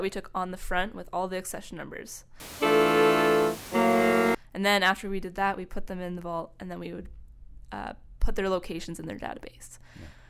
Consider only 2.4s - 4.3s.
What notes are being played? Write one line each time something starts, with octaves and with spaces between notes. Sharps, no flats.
E3 A3 D4 F4 A4
A2 F#3 A#3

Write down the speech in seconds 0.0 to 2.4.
we took on the front with all the accession numbers.